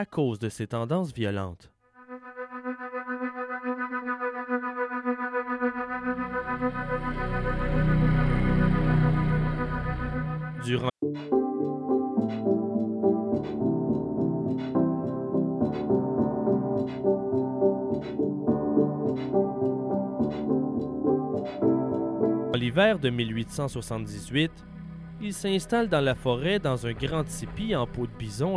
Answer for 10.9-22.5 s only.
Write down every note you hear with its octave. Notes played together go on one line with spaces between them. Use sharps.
D3
C4 G4
D3
C4 G4
A2
G3 E4 G4
A2
G3 E4 G4
D2
C3 E3
D2
C3 E3
C3
E3 G3 C4
C3
E3 G3 C4
D2
C3 G3
D2
C3 G3
C3
G3 D4 G4
C3
G3 D4 G4
D2
D3 G3
D2
D3 G3
C3
G3 D4 G4
C3
G3 D4 G4
D2
D3 C4 G4
D2
D3 C4 G4
C2
C3 A3 E4
C2
C3 A3 E4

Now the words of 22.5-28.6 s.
l'hiver de 1878, il s'installe dans la forêt dans un grand tipi en peau de bison